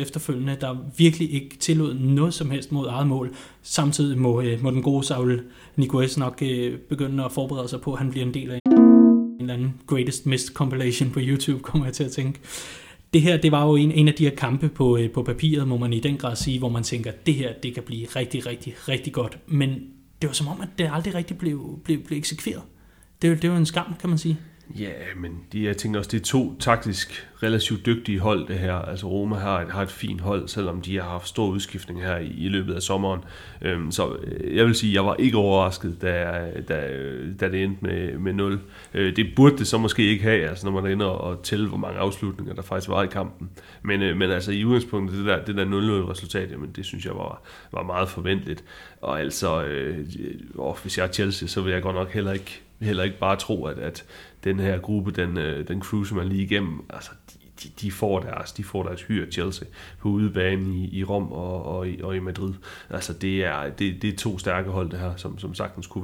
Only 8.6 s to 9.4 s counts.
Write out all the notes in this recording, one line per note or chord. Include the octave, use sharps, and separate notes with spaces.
C4
E4
A#3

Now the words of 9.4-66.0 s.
eller anden greatest missed compilation på YouTube, kommer jeg til at tænke det her, det var jo en, en af de her kampe på, øh, på papiret, må man i den grad sige, hvor man tænker, det her, det kan blive rigtig, rigtig, rigtig godt. Men det var som om, at det aldrig rigtig blev, blev, blev eksekveret. Det, det var en skam, kan man sige. Ja, men de, jeg tænker også, det er to taktisk relativt dygtige hold, det her. Altså Roma har et, har et fint hold, selvom de har haft stor udskiftning her i, i løbet af sommeren. Øhm, så øh, jeg vil sige, jeg var ikke overrasket, da, da, da det endte med, med 0. Øh, det burde det så måske ikke have, altså når man ender og tælle, hvor mange afslutninger der faktisk var i kampen. Men, øh, men altså i udgangspunktet, det der, det der 0-0 resultat, jamen, det synes jeg var, var meget forventeligt. Og altså, øh, åh, hvis jeg er Chelsea, så vil jeg godt nok heller ikke heller ikke bare tro, at, at den her gruppe, den, øh, den cruiser man lige igennem, altså de, de, får deres, de får deres hyre Chelsea på udebane i, i Rom og, og, i, og i Madrid. Altså det er, det, det er to stærke hold det her, som, som sagtens kunne